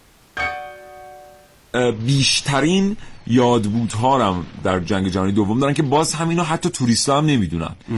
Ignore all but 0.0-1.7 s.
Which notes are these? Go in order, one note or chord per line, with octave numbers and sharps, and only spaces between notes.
F#4 D5 D#6 G6 C#7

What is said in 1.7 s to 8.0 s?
بیشترین یادبودها هم در جنگ جهانی دوم دارن که باز همینو حتی توریستا هم نمی‌دونن.